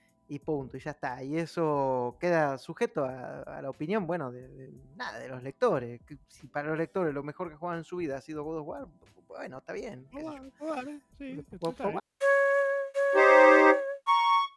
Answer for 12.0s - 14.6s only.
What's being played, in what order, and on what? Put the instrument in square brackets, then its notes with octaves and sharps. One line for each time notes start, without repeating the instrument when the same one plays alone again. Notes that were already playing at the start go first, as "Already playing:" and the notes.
[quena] C#5
C#5
[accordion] D#4 G4 C5
[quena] A#5 [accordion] C#6